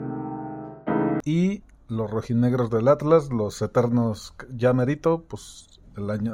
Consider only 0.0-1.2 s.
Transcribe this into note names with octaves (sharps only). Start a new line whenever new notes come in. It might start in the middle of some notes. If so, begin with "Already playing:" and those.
Already playing: C#2 C3 D#3 A3
C#2 C#3 E3 A3 D#4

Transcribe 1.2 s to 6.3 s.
y los rojinegros del Atlas, los eternos ya merito, pues El año,